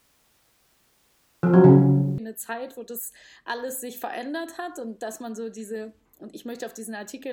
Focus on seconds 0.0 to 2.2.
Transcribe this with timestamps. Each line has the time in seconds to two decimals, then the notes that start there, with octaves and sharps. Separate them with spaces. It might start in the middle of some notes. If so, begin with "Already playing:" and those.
1.43 F3
1.54 F#3
1.64 C#3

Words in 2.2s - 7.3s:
eine Zeit, wo das alles sich verändert hat und dass man so diese und ich möchte auf diesen Artikel